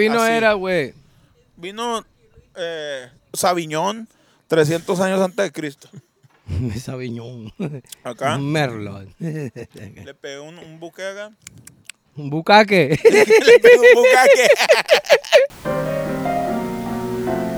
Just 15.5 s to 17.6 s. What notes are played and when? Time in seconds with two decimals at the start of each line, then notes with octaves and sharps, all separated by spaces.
15.65 D#3 G3 C4 C5 D5
15.85 C#5 D#5
16.06 D#3 G3 C4
16.25 D#5 F5
16.46 B2 F#3 A#3
16.86 B2 F#3 A#3
17.27 F3 A3 C4 F4 E5 F#5